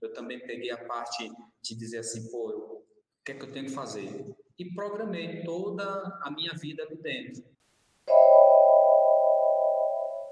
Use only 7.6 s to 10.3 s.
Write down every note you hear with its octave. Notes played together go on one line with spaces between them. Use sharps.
C5 C#5 D#5 E5 G5 B5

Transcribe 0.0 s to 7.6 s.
Eu também peguei a parte de dizer assim, pô, o que é que eu tenho que fazer? E programei toda a minha vida ali dentro.